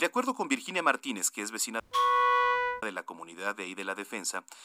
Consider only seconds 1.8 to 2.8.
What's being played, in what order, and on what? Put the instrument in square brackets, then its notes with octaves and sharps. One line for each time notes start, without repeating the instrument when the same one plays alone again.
[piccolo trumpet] B4 [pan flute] C#6